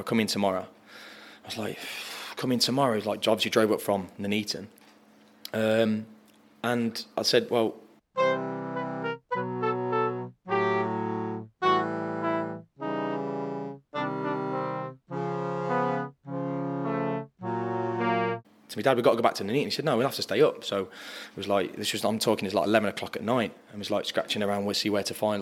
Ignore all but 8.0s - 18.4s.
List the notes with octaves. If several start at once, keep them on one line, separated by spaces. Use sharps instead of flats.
C3 E3 G3 C5
B4
A#4
B2 F#3 B4
A4
A4
A2 F#3 G4
A2 E3 G3 F#4
E4
C#3 E3 G3 D#4
C3 D#3 G3 D4
D4
C4
C#3 F3
B3
C#3 F3
A3
A#2 F#3
A#3